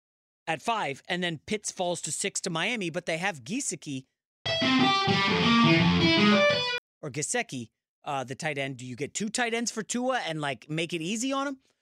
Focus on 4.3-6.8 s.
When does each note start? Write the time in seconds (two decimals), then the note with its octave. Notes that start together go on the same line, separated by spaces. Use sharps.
4.46 E5
4.62 C4
4.80 G4
5.08 G3
5.28 F2
5.42 A#3
5.64 E3
5.78 F2
6.01 E4
6.17 G#3
6.32 D5
6.50 B4